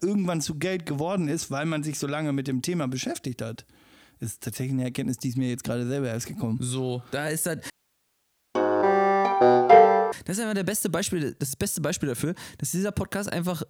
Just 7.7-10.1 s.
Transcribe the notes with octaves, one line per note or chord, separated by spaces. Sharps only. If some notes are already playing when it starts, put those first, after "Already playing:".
G#2 F#4
G3
G5
B2
G3 A4 A#4 F5